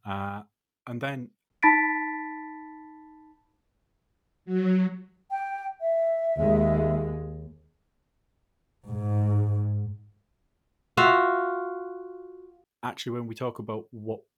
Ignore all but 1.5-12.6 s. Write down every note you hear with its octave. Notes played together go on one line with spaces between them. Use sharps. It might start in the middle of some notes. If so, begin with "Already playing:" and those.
D#4 A5 B5 A6 B6 D7
F#3
G5
E5
D#2 G#3
G#2
F4 F#4 E5 F5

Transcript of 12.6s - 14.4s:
actually, when we talk about what